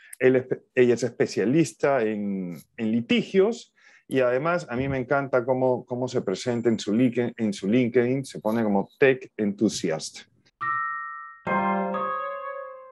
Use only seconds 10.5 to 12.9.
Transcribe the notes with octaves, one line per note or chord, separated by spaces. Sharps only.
D6 E6 A#6
G3 F4 C5 A#5
C#5 D#6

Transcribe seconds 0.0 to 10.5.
ella es especialista en, litigios y además a mí me encanta cómo, cómo se presenta en su, en su LinkedIn, se pone como Tech Enthusiast.